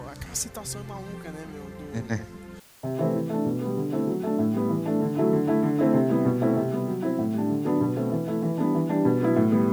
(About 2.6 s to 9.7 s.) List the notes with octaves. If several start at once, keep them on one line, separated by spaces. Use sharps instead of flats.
C3
E3 A3 C4 E4
E3
A3 D4
B2
G3 B3
D3
A3 C4 E4
F#3
A3 D4
A2
G3 B3
E3
A3 D4
D3
F#3 A3 E4
D3
A3 E4
D3
A3 C4 E4
C3
G3 B3 E4
B2
A3 C4 E4
C3
G3 B3
F#3
C4 E4
A2
G3 D4
D3
F#3 B3 D4
B2
A3 C4
E3
A3 E4
E3
G3 B3 D4
E3
G3 D4
B2
F#3 B3 E4
A2
G3 B3